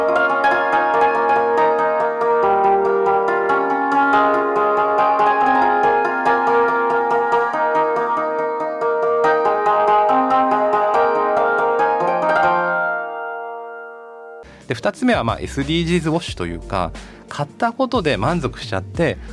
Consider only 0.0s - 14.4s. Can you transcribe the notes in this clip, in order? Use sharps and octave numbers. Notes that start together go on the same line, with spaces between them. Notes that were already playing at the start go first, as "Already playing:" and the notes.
Already playing: A#3 C#4 C#5 D#5
F4
F5
C#4
G#5
F4
D#4 G#5
A#3
G#5
A#3
G#5
A#3
D#4 A#5
D#4
A#3
A#3
G3
G3
A#3
G3
F4
C#4
C#4
C#4
G#3
F4
G#3
G#3
G#3 G5
G#3
G#5
C4
G#5
A#5
F4
A#3 G#5
F4
A#3 G#5
A#3
A#3
A#3
A#3
A#3
D#4
D#4
A#3
D#4
D#4
D#4
A#3
A#3
D#4 G5
G#3
G#3
G#3
C4
C4
G#3
G#3
A#3 G5
D#4
A#3 F5
A#3
D#4 G#5
F3
G5
D#4
G5
F5
F3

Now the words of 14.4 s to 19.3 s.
で2つ目はまあ SDGs ウォッシュというか 買ったことで満足しちゃって